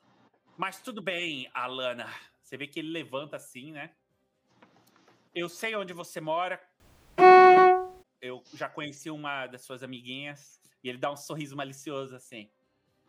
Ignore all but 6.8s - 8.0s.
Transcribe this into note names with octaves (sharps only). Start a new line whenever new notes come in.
F#4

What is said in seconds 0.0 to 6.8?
Mas tudo bem, Alana. Você vê que ele levanta assim, né? Eu sei onde você mora.